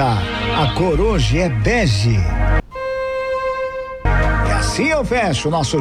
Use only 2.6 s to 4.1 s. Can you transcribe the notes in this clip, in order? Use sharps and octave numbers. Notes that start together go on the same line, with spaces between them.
C5